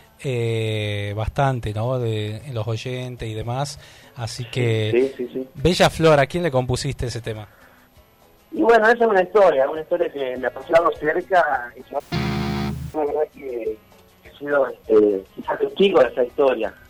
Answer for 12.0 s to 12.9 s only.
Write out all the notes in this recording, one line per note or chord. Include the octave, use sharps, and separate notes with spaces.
D#2 C3 E3 G#3 F4